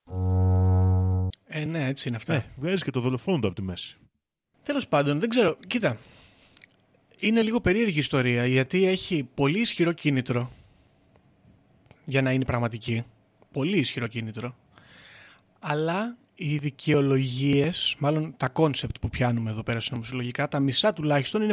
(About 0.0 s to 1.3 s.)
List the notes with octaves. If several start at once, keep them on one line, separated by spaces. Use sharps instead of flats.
F#2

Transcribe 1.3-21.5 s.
Ε, ναι, έτσι είναι αυτά. ε, βγάζεις και το δολοφόνο του από τη μέση. Τέλος πάντων, δεν ξέρω. Κοίτα. Είναι λίγο περίεργη η ιστορία γιατί έχει πολύ ισχυρό κίνητρο για να είναι πραγματική. Πολύ ισχυρό κίνητρο. Αλλά οι δικαιολογίες, μάλλον τα κόνσεπτ που πιάνουμε εδώ πέρα συνωμοσιολογικά, τα μισά τουλάχιστον είναι